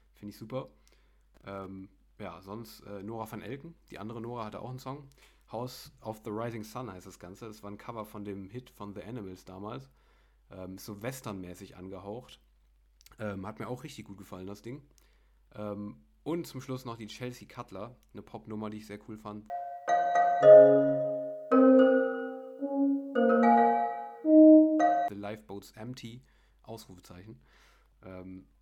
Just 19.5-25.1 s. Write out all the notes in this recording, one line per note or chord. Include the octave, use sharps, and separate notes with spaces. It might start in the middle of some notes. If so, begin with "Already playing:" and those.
Already playing: C#5 F5
C#5 F5
C#5 F5
C#3 C5 D#5
C4 A#4 C#5
C5
C#4
A#3 C5
A#4 C#5
F5 G#5
C#5 F5
D#4
C#5 F5